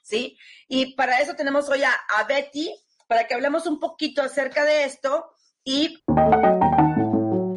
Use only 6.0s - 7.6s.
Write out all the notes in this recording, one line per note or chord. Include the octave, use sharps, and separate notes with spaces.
D#2
D#5 G5
A3
F#5
F#3 D#5 G5
D#2 G5 A#5
G5
D#3 F#5 A5
A2
A2
F#3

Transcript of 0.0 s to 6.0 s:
¿sí? Y para eso tenemos hoy a, Betty, para que hablemos un poquito acerca de esto y